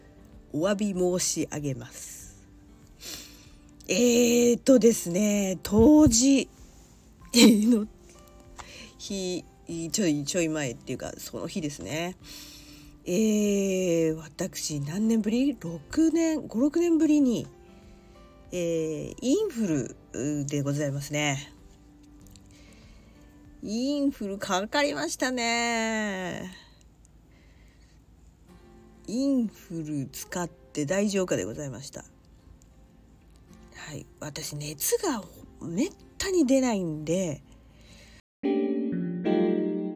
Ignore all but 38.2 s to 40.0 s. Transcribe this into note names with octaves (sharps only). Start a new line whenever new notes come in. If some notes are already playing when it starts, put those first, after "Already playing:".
A3 A#3 C#4 D4 G4
F3
F#3 G3 A3 D#4 F4 G4